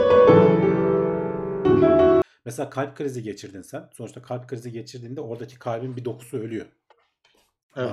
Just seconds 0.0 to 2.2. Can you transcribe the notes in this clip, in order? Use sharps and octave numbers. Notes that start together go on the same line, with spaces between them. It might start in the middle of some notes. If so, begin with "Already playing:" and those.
Already playing: B4 C#5 D5
B4
F#2 C#3 E3 A4
G4
E2 D3 F#4
E4
F#4